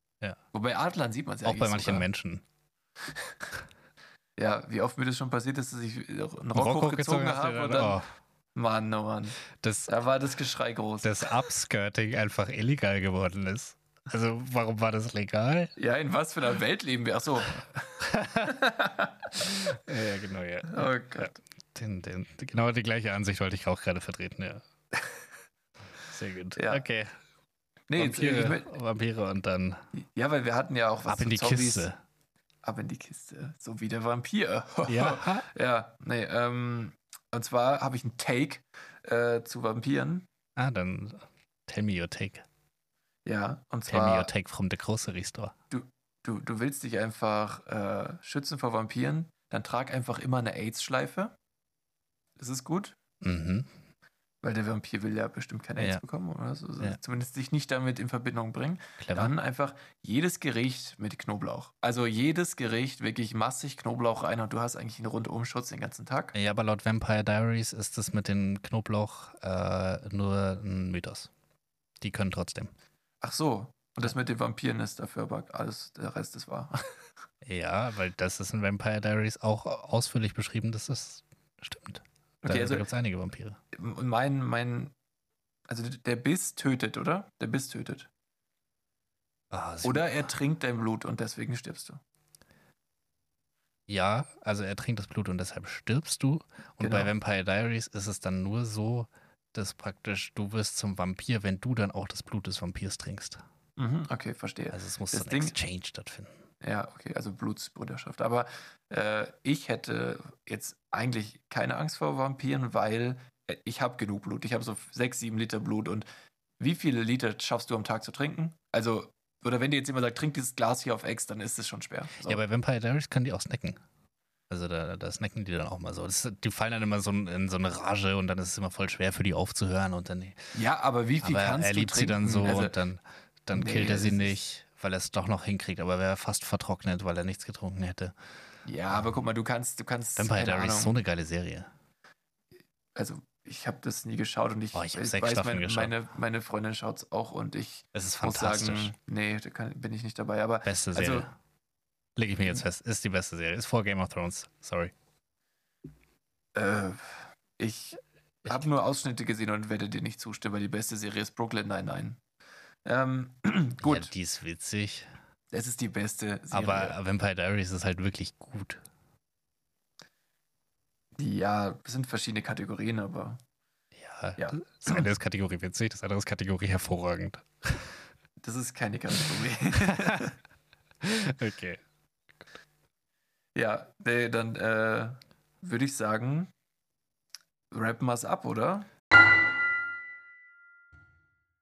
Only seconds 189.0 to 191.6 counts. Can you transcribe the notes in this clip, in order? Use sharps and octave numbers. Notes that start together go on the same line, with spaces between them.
F6 B6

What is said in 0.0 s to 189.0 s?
Ja. Wobei Adlern sieht man es ja Auch bei manchen sogar. Menschen. Ja, wie oft mir das schon passiert ist, dass ich einen Rock, Rock hochgezogen habe und dann- dann, oh, Mann, oh Mann, das, da war das Geschrei groß. das Upskirting einfach illegal geworden ist. Also warum war das legal? ja, in was für einer Welt leben wir? Ach so, Ja, genau, ja. oh Gott. Den, den, genau die gleiche Ansicht wollte ich auch gerade vertreten, ja. Sehr gut. Ja. Okay. Nee, jetzt, Vampire, ich mein, Vampire und dann ja, weil wir hatten ja auch was ab in die Zombies. Kiste. Ab in die Kiste. So wie der Vampir. Ja. ja, nee, ähm, und zwar habe ich einen Take äh, zu Vampiren. Ah, dann tell me your take. Ja, und Tell me your zwar, take from the grocery store. du, du willst dich einfach äh, schützen vor Vampiren, dann trag einfach immer eine AIDS-Schleife. Das ist gut, Mhm. weil der Vampir will ja bestimmt kein AIDS Ja. bekommen oder so. Ja. Zumindest sich nicht damit in Verbindung bringen. Clever. Dann einfach jedes Gericht mit Knoblauch. Also jedes Gericht wirklich massig Knoblauch rein und du hast eigentlich einen Rundumschutz den ganzen Tag. Ja, aber laut Vampire Diaries ist das mit dem Knoblauch äh, nur ein Mythos. Die können trotzdem. Ach so. Und das mit den Vampiren ist dafür aber alles, der Rest ist wahr. Ja, weil das ist in Vampire Diaries auch ausführlich beschrieben, dass das stimmt. Da, Okay, also da gibt es einige Vampire. Und mein, mein, also der Biss tötet, oder? Der Biss tötet. Ah, Oder er trinkt dein Blut und deswegen stirbst du. Ja, also er trinkt das Blut und deshalb stirbst du. Und Genau. bei Vampire Diaries ist es dann nur so, dass praktisch du wirst zum Vampir, wenn du dann auch das Blut des Vampirs trinkst. Mhm, okay, verstehe. Also es muss Das so ein Ding- Exchange stattfinden. Ja, okay, also Blutsbrüderschaft. Aber äh, ich hätte jetzt eigentlich keine Angst vor Vampiren, weil äh, ich habe genug Blut. Ich habe so sechs, sieben Liter Blut. Und wie viele Liter schaffst du am Tag zu trinken? Also, oder wenn dir jetzt jemand sagt, trink dieses Glas hier auf Ex, dann ist es schon schwer. So. Ja, bei Vampire Diaries können die auch snacken. Also da, da snacken die dann auch mal so. Das, die fallen dann immer so in so eine Rage und dann ist es immer voll schwer für die aufzuhören und dann. ja, aber wie viel Aber kannst er du liebt sie trinken? dann so Also, und dann, dann Nee, killt er sie nicht, weil er es doch noch hinkriegt. Aber wäre fast vertrocknet, weil er nichts getrunken hätte. ja, aber guck mal, du kannst, du kannst. Vampire Diaries ist so eine geile Serie. also ich habe das nie geschaut und ich, Oh, ich ich sechs weiß, Staffeln meine, geschaut. meine, meine Freundin schaut es auch und ich Es ist muss fantastisch. sagen, nee, da kann, bin ich nicht dabei. Aber Beste Also- Serie. Lege ich mir jetzt fest. Ist die beste Serie. Ist vor Game of Thrones. Sorry. Äh, ich habe nur Ausschnitte gesehen und werde dir nicht zustimmen, weil die beste Serie ist Brooklyn Nine-Nine. Ähm, gut, Ja, die ist witzig. es ist die beste Serie. Aber Vampire Diaries ist halt wirklich gut. ja, es sind verschiedene Kategorien, aber Ja, Ja. das eine ist Kategorie witzig, das andere ist Kategorie hervorragend. Das ist keine Kategorie. Okay. Ja, nee, dann äh, würde ich sagen, rappen wir es ab, oder?